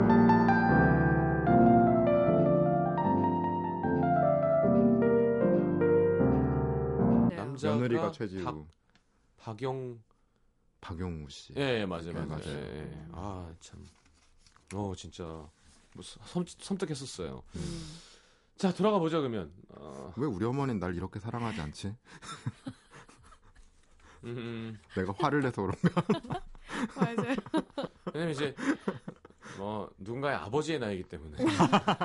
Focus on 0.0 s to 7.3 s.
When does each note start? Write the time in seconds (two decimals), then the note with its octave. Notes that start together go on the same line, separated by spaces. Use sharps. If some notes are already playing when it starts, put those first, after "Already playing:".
Already playing: A#1 A2 G3 A#3
0.10 A5
0.29 A5
0.48 G5
0.69 D2 C3 E3 G3
1.47 C2 A#2 F3 C4 F5
1.66 F5
1.87 E5
2.07 D5
2.26 E2 D3 F3 A3 C4 E5
2.46 D5
2.66 F5
2.86 G5
2.98 A#5
3.04 G2 F3 A3 C4 A5
3.24 A#5
3.44 A#5
3.64 A5
3.83 F2 D3 A3 C4 G5
4.03 F5
4.16 E5
4.23 D5
4.43 E5
4.63 E2 C3 G3 A#3 D5
5.02 A#4
5.41 G1 G2 F3 C5
5.81 A#4
6.19 D2 C3 G3
6.99 C2 A#2 F3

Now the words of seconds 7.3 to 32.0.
맞아요. 남자가 며느리가 최지우, 박, 박영, 박용우 씨. 예, 예, 맞아요, 네, 맞아요. 맞아요. 예, 예. 아, 참. 어, 진짜. 뭐, 섬, 섬뜩했었어요. 자, 돌아가 보죠, 그러면. 어, 왜 우리 어머니는 날 이렇게 사랑하지 않지? 음, 내가 화를 내서 그런가? 맞아요. 왜냐면 이제, 뭐 누군가의 아버지의 나이기 때문에